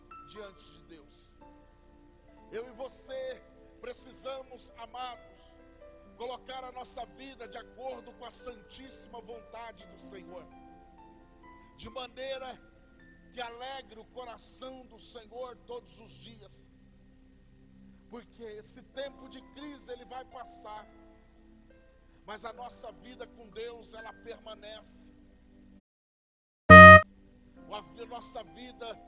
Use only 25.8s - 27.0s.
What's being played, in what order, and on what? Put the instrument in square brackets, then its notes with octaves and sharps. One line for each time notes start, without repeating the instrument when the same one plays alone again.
[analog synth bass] F#2 [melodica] D#5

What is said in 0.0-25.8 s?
diante de Deus. Eu e você precisamos, amados, colocar a nossa vida de acordo com a santíssima vontade do Senhor de maneira que alegre o coração do Senhor todos os dias. Porque esse tempo de crise ele vai passar. Mas a nossa vida com Deus ela permanece.